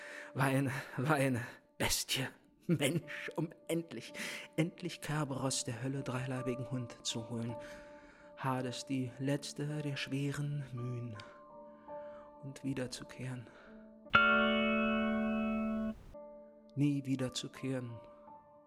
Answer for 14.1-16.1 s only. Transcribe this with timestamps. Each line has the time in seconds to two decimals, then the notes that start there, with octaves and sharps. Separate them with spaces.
14.15 A3 F#4 D5 F6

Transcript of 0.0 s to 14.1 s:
Weine, weine, Bestie, Mensch, um endlich, endlich Kerberos der Hölle dreileibigen Hund zu holen. Hades die letzte der schweren Mühen. Und wiederzukehren,